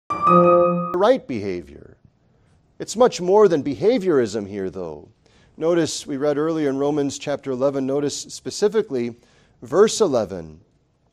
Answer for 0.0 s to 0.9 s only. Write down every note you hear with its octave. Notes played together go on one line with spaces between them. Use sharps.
D6
F3 D#6
D#6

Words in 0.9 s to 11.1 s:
right behavior. It's much more than behaviorism here, though. Notice, we read earlier in Romans chapter 11, notice specifically verse 11.